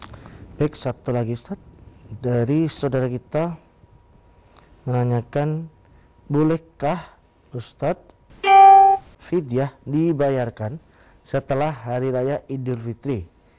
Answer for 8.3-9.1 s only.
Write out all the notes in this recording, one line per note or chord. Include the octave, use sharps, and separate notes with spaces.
G4 G#4 G5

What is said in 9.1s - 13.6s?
fidyah dibayarkan setelah hari raya Idul Fitri?